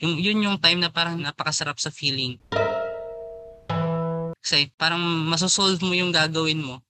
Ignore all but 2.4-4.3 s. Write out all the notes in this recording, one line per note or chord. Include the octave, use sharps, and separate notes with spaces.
A#4 E5
E3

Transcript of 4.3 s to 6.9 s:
Kasi parang masosolve mo yung gagawin mo.